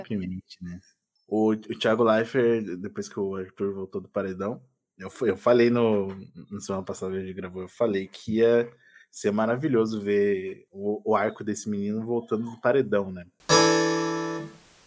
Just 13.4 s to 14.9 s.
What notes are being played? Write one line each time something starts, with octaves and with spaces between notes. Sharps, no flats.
E3 D4 A4 G#5